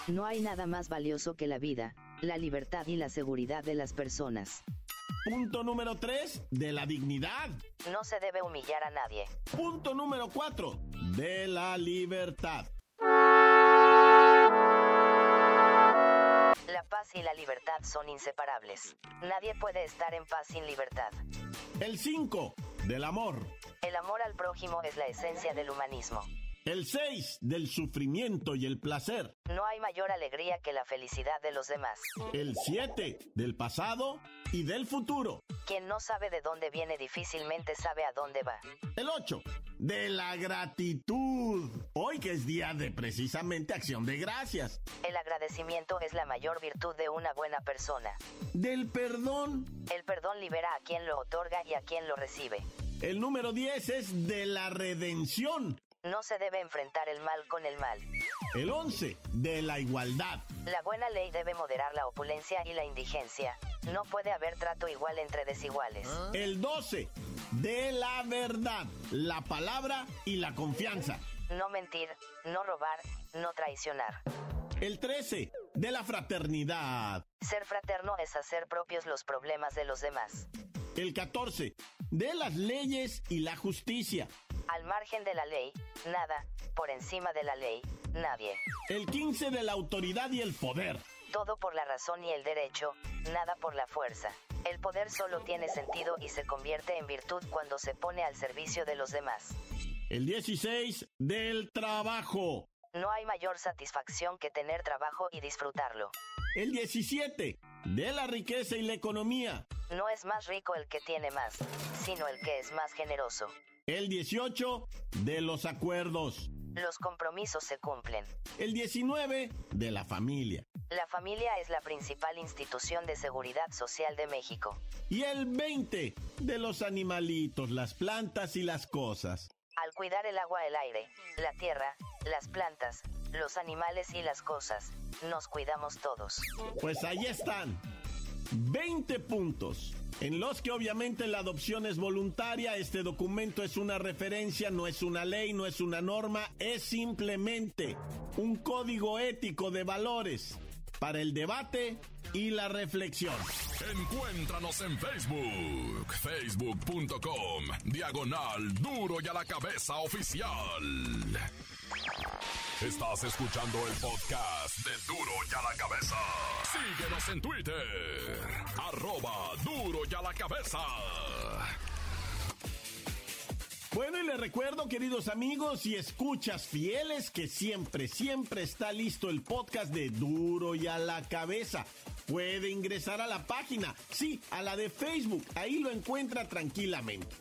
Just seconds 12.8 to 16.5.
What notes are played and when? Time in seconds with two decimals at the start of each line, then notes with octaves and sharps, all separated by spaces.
13.02 C#4 F#4 A4
14.48 G#3 B3 E4 A4 C#5
15.93 A#3 C#4 F#4 B4 E5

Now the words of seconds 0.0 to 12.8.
No hay nada más valioso que la vida, la libertad y la seguridad de las personas. Punto número tres, de la dignidad. No se debe humillar a nadie. Punto número cuatro, de la libertad.